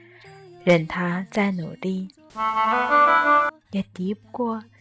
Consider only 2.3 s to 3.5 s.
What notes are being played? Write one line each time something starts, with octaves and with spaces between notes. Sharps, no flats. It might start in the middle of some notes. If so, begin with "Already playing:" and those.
A3
A3
A3
B3
D4
E4
D4